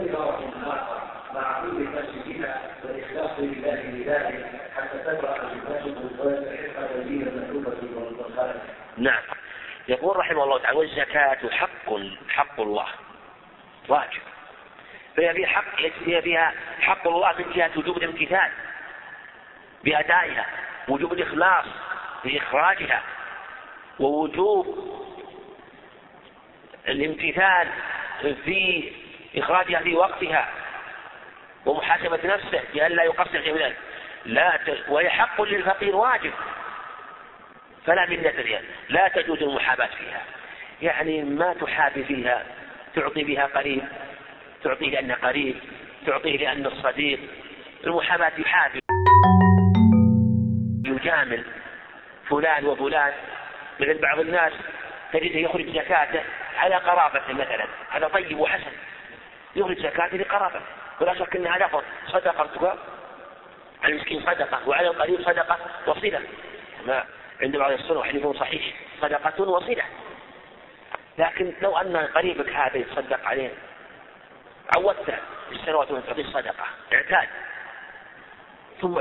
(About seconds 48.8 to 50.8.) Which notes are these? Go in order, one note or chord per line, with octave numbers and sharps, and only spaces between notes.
F#2
G2 B5
F#3
G2
G2
A3
B2